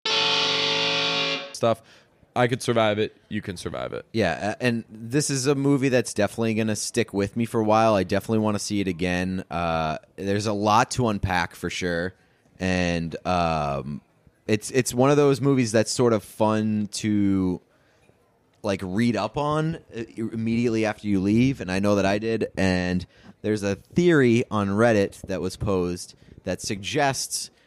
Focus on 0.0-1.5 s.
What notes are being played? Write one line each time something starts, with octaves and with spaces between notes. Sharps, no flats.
C#4 A4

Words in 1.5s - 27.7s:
stuff. I could survive it. You can survive it. Yeah, and this is a movie that's definitely going to stick with me for a while. I definitely want to see it again. Uh, there's a lot to unpack for sure, and um, it's it's one of those movies that's sort of fun to like read up on uh, immediately after you leave and I know that I did and there's a theory on Reddit that was posed that suggests